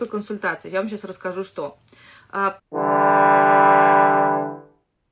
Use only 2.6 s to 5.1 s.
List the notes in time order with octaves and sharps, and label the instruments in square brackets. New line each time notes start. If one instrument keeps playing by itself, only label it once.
[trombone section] D3 E3 G3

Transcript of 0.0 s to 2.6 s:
консультация. Я вам сейчас расскажу, что. Э,